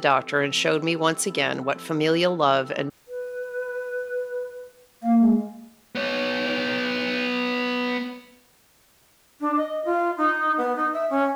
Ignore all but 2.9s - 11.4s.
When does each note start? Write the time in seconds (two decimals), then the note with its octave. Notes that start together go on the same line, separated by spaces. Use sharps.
3.08 B4
5.03 A#3 F5
5.20 G#3
5.95 B3 C#5
9.41 D4
9.57 D#5
9.85 F4
10.17 D#4
10.58 B3
10.76 D#4
10.93 E5
11.10 C#4